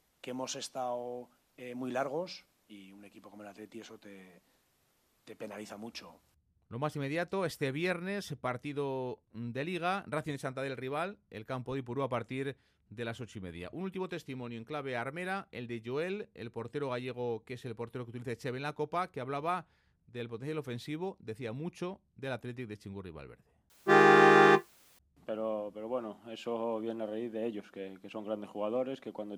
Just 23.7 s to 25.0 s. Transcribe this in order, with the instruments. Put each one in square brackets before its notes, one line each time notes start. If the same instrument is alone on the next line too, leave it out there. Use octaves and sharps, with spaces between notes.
[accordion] D#3 G#3 F4 G4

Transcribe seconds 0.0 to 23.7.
que hemos estado eh, muy largos y un equipo como el Atleti eso te, te penaliza mucho. Lo más inmediato, este viernes, partido de Liga, Racing de Santander el rival, el campo de Ipurú a partir de las ocho y media. Un último testimonio en clave armera, el de Joel, el portero gallego, que es el portero que utiliza Cheve en la Copa, que hablaba del potencial ofensivo, decía mucho del Athletic de Chingurri Valverde.